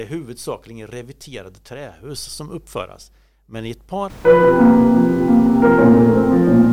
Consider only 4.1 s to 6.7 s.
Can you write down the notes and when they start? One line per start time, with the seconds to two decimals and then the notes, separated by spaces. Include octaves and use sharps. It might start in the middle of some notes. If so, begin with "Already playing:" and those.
4.24 F3 B4
4.42 C3
4.59 A#3
4.75 C3
4.93 F3
5.11 C3
5.28 A#3
5.45 C3
5.62 F3 A#4
5.78 A#2
5.96 A3
6.13 C4
6.31 F3
6.47 A#2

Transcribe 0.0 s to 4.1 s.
är huvudsakligen reviterade trähus som uppföras men i ett par